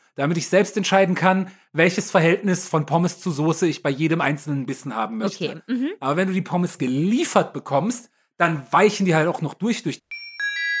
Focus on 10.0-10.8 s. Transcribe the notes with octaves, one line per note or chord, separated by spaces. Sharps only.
D7
G#6
B6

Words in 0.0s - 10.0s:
Damit ich selbst entscheiden kann, welches Verhältnis von Pommes zu Soße ich bei jedem einzelnen Bissen haben möchte. Okay. Mhm. Aber wenn du die Pommes geliefert bekommst, dann weichen die halt auch noch durch durch